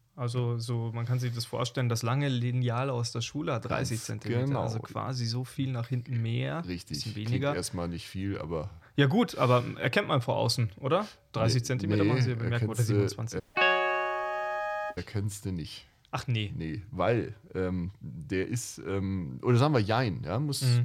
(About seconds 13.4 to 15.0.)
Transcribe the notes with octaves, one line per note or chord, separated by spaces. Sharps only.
F#4 C#5 D#5 G#5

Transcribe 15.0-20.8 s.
Erkennst du nicht. Ach nee. Nee, weil ähm, der ist, ähm, oder sagen wir Jein, ja, muss, Mhm.